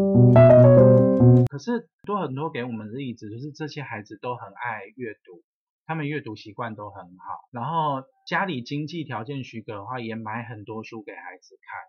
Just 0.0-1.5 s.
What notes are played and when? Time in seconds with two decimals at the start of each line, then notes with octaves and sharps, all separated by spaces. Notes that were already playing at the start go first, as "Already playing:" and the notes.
Already playing: G3
0.14 B2
0.35 B2 E5
0.49 D#5
0.57 B2
0.64 C#5
0.77 G3 C5
0.98 C4
1.20 B2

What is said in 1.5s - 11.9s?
可是多很多给我们的例子，就是这些孩子都很爱阅读。他们阅读习惯都很好，然后家里经济条件许可的话，也买很多书给孩子看。